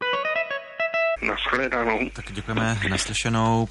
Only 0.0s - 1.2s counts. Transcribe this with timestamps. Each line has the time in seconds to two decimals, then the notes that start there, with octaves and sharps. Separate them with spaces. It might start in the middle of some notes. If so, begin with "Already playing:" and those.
0.02 B4
0.13 C#5
0.25 D#5
0.36 E5
0.51 C#5
0.80 E5
0.94 E5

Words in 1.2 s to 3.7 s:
Naschledanou. Tak děkujeme naslyšenou.